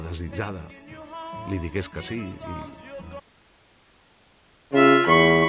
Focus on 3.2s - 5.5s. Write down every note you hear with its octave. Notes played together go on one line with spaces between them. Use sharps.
C#3 F4 E5
E2 B5 C#6